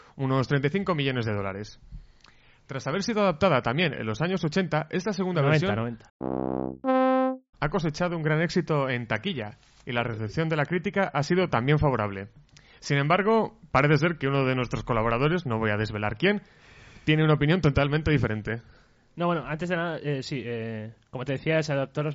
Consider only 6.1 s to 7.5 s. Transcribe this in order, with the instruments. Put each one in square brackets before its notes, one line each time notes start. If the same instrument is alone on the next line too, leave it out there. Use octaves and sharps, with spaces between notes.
[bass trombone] C2
C4